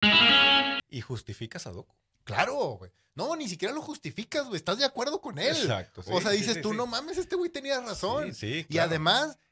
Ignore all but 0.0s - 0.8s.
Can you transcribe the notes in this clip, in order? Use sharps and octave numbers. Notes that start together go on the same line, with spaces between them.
G#3
E4
A#3
C#4